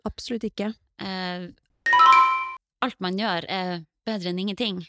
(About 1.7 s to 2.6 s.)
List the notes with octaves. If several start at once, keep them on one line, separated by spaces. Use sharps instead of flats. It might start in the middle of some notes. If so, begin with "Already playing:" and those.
A#6
B5
E6
C6
D7